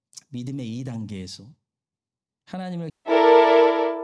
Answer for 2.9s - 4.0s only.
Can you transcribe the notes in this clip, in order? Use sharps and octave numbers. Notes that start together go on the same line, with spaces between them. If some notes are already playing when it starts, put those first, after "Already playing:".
E4 A4 A#4 D5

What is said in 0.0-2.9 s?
믿음의 2단계에서 하나님을